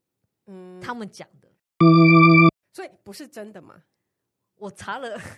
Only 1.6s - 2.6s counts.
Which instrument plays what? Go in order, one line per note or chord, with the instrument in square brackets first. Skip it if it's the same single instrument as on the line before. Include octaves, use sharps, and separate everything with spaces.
[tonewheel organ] E3 D6